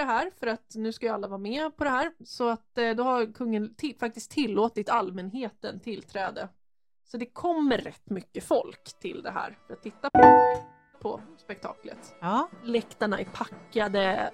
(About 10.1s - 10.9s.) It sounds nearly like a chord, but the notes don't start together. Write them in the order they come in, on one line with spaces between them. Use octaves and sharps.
F#5 B4 A5